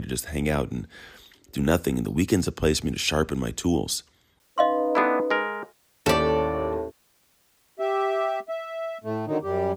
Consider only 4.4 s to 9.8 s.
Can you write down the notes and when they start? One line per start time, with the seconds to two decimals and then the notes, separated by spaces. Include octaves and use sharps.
4.58 C#4 D#4 B4 D#5 F5 C6
4.95 B3 D4 E4 F#4 A4 B5
5.31 G#3 A#4
6.06 D#2 A2 A3 C#4 G4 A4 D5
7.79 G4 E5
8.49 E5
9.04 A2 A3
9.27 D3 D#3 F#3 D#4
9.43 F#2 G3 G4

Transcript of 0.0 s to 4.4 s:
to just hang out and do nothing. And the weekend's a place for me to sharpen my tools,